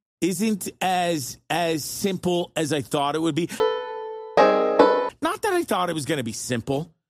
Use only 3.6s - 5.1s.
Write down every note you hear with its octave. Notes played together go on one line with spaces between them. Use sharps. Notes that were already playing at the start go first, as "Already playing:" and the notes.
Already playing: A4 B4
G3 C4 D#4 G#4 A#4
A4 B4